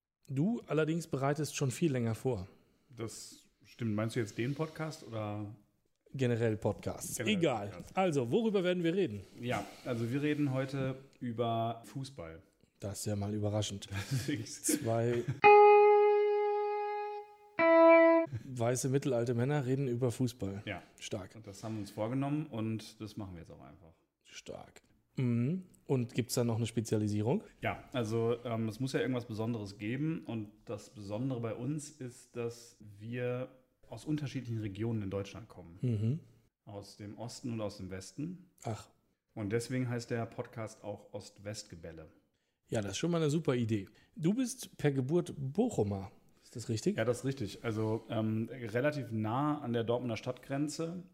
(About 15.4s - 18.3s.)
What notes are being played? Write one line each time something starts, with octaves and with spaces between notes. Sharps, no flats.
G#4
E4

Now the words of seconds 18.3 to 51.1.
weiße mittelalte Männer reden über Fußball. ja, Stark. und das haben wir uns vorgenommen und das machen wir jetzt auch einfach. Stark. Mhm. Und gibt es da noch eine Spezialisierung? Ja, also ähm, es muss ja irgendwas Besonderes geben und das Besondere bei uns ist, dass wir aus unterschiedlichen Regionen in Deutschland kommen. Mhm. Aus dem Osten und aus dem Westen. Ach, Und deswegen heißt der Podcast auch Ost-West-Gebälle. Ja, das ist schon mal eine super Idee. Du bist per Geburt Bochumer. Ist das richtig? Ja, das ist richtig. Also ähm, relativ nah an der Dortmunder Stadtgrenze.